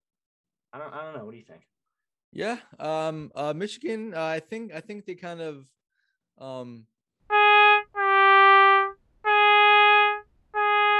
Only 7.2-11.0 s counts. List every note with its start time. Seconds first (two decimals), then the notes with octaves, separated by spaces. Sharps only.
7.33 G#4
7.97 G4
9.27 G#4
10.56 G#4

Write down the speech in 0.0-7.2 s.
I don't I don't know. What do you think? Yeah, um, uh, Michigan. Uh, I think I think they kind of, um,